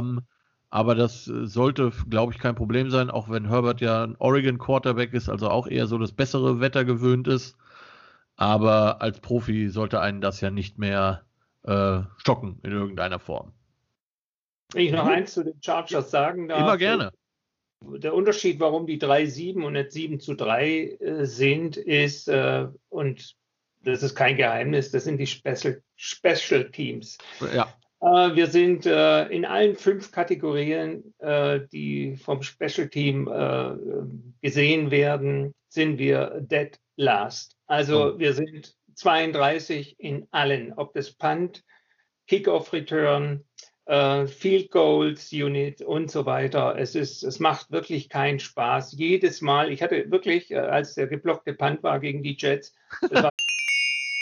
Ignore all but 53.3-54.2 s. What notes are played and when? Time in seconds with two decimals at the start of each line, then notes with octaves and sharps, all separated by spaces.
53.39 F7
53.49 D#7
53.59 D7
53.68 C#7